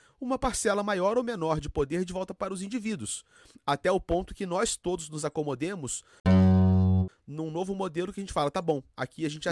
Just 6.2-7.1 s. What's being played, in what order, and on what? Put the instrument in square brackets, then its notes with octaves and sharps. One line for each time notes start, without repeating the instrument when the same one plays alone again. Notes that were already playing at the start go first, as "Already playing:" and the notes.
[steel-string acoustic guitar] F#2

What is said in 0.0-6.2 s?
uma parcela maior ou menor de poder de volta para os indivíduos, até o ponto que nós todos nos acomodemos